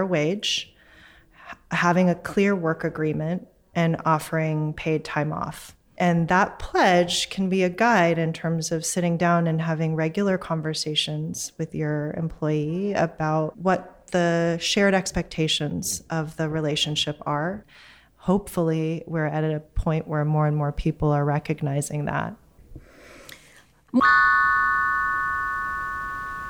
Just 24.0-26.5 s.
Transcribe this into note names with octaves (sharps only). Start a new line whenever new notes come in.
C#6 D#6 F#6 A6